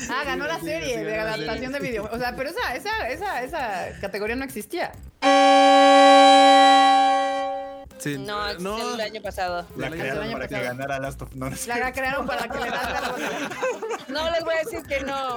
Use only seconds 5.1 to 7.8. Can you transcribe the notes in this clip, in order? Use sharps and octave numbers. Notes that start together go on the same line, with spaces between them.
C#4 G5